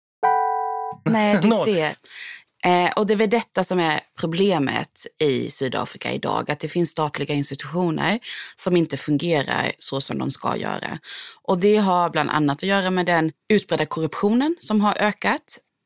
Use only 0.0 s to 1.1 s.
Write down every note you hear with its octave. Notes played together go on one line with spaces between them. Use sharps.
A4 F#5 G5 B5